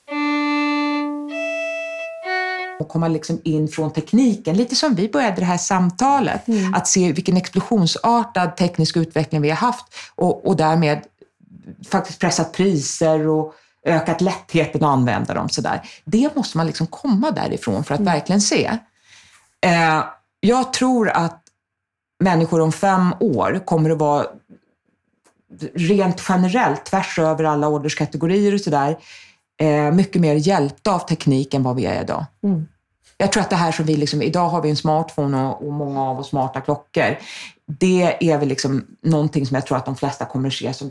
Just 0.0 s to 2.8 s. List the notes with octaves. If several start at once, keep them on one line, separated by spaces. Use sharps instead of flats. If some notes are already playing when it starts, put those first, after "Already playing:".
D4
E5
F#4